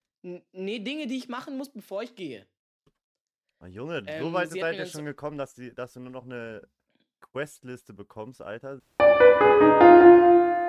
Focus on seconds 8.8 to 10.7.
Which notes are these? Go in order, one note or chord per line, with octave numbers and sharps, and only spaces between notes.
D5
B4
G#4
D#4
F4
F4